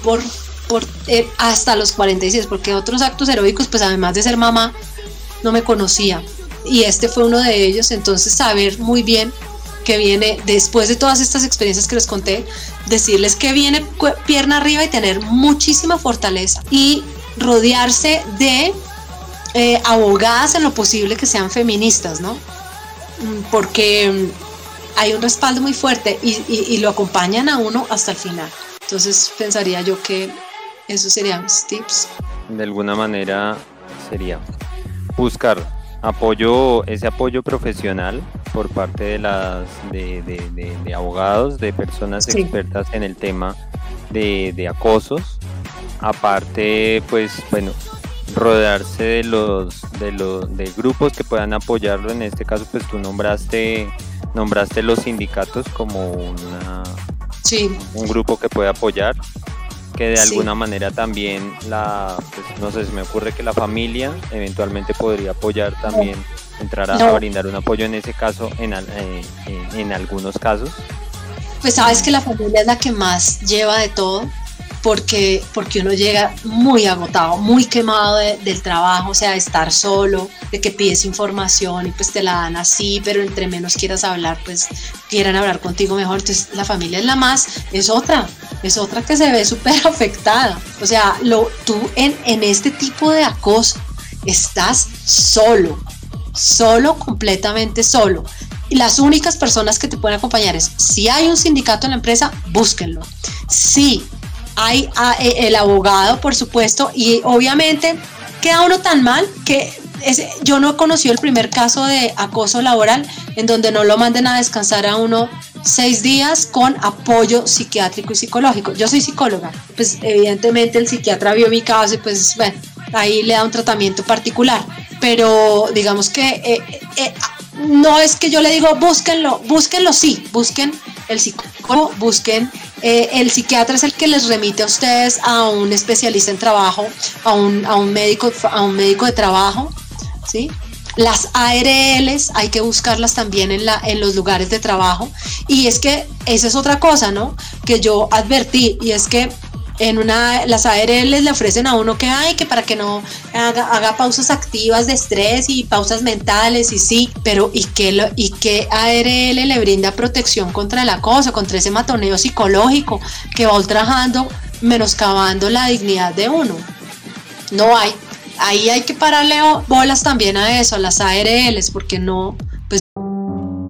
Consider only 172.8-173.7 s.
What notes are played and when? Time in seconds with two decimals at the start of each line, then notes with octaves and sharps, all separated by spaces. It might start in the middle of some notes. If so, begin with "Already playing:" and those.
172.96 G3
173.28 F#2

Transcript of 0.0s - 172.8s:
por, por eh, hasta los 46, porque otros actos heroicos, pues además de ser mamá, no me conocía. Y este fue uno de ellos, entonces saber muy bien que viene después de todas estas experiencias que les conté, decirles que viene pierna arriba y tener muchísima fortaleza y rodearse de eh, abogadas en lo posible que sean feministas, ¿no? Mm, porque mm, hay un respaldo muy fuerte y, lo acompañan a uno hasta el final. Entonces pensaría yo que esos serían mis tips. De alguna manera sería buscar apoyo, ese apoyo profesional por parte de las de, abogados, de personas expertas en el tema de, de acosos. Aparte, pues bueno, rodearse de los de los de grupos que puedan apoyarlo. En este caso pues tú nombraste nombraste los sindicatos como una un grupo que puede apoyar que de alguna manera también la pues, no sé se me ocurre que la familia eventualmente podría apoyar también entrar a, brindar un apoyo en ese caso en, eh, en, en algunos casos pues sabes que la familia es la que más lleva de todo porque, porque uno llega muy agotado, muy quemado del trabajo, o sea, de estar solo, de que pides información y pues te la dan así, pero entre menos quieras hablar, pues quieran hablar contigo mejor. Entonces la familia es la más, es otra, es otra que se ve súper afectada. O sea, lo, tú en, en este tipo de acoso estás solo, solo, completamente solo. Y las únicas personas que te pueden acompañar es, si hay un sindicato en la empresa, búsquenlo. Si hay ah, eh, el abogado, por supuesto, y obviamente queda uno tan mal que yo no he el primer caso de acoso laboral en donde no lo manden a descansar a uno seis días con apoyo psiquiátrico y psicológico. Yo soy psicóloga, pues evidentemente el psiquiatra vio mi caso y pues bueno, ahí le da un tratamiento particular, pero digamos que eh, eh, no es que yo le digo búsquenlo, búsquenlo sí, busquen el psicólogo, busquen, eh, el psiquiatra es el que les remite a ustedes a un especialista en trabajo, a un, a un médico, a un médico de trabajo, ¿sí? Las ARLs hay que buscarlas también en, la, en los lugares de trabajo. Y es que esa es otra cosa, ¿no? Que yo advertí, y es que en una, las ARL le ofrecen a uno que hay, que para que no haga, pausas activas de estrés y pausas mentales y sí, pero ¿y qué, y qué ARL le brinda protección contra el acoso, contra ese matoneo psicológico que va ultrajando, menoscabando la dignidad de uno? No hay. Ahí hay que pararle bolas también a eso, a las ARLs, porque no, pues